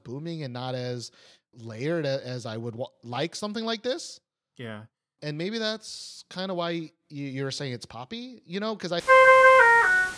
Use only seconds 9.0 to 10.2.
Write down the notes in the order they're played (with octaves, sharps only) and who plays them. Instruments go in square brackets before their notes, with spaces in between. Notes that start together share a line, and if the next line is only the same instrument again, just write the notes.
[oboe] C5
C5
C5
A#4
F#4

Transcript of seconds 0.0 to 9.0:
booming and not as layered as I would wa- like something like this. yeah. And maybe that's kind of why you, you're saying it's poppy, you know, because I